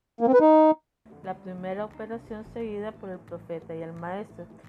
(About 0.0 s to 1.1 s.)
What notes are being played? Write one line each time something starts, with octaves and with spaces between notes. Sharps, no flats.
A#3
C4
B4
D#4